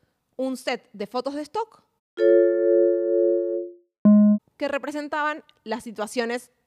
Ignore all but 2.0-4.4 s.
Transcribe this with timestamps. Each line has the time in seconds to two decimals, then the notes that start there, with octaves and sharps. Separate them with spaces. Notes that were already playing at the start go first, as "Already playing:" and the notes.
2.17 F4 A4 C#5
4.05 G#3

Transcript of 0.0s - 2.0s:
un set de fotos de stock